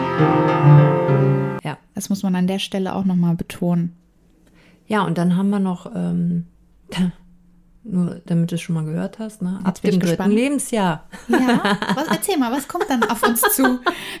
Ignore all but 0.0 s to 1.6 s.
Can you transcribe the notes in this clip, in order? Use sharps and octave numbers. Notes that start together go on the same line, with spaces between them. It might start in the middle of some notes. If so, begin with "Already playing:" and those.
Already playing: F2 C3 F3
D#3 F3
F3
D3
F3
C#3 G3